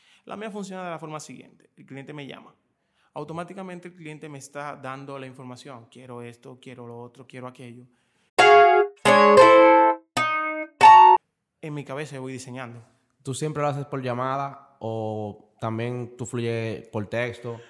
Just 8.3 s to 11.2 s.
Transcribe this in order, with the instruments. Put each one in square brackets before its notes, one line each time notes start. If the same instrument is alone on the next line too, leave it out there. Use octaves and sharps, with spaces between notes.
[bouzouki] F#4 G#4 F5
G#3 D4 C#5
E4 A4 C5
D#4
F#4 A5 A#5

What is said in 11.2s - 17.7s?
En mi cabeza voy diseñando. ¿Tú siempre lo haces por llamada o también tú fluyes por texto?